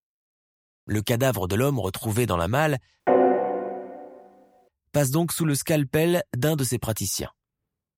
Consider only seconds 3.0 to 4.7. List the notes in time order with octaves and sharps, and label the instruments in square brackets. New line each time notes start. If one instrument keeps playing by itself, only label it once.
[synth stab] G3 B3 C4 D4 F4 F#4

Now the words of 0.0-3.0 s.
Le cadavre de l'homme retrouvé dans la malle